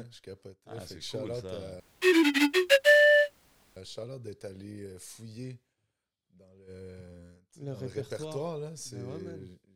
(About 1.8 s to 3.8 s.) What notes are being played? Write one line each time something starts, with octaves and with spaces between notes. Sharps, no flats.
F#4
E4
D4
C#4
D4
F#4
C#5
D5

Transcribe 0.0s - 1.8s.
Ouais, je capotais. Ah, fait c'est que cool, shout-out ça.